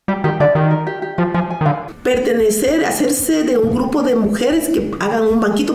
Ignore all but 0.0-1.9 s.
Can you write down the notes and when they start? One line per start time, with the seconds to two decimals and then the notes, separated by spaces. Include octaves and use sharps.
0.08 G3 G4
0.24 D#3 G4
0.40 D3 D5
0.55 D#3 G4
0.71 A#4
0.87 G4
1.02 G4
1.18 F3 F4
1.34 F3 G#5
1.50 G#5
1.61 D#3
1.65 D3 F5